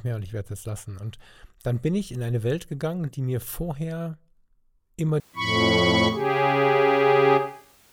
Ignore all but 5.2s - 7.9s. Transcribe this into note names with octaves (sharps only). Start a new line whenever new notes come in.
F2 A2 B5 C#6
C#3 G4 G#4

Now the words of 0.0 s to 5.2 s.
mehr und ich werde es lassen. Und dann bin ich in eine Welt gegangen, die mir vorher immer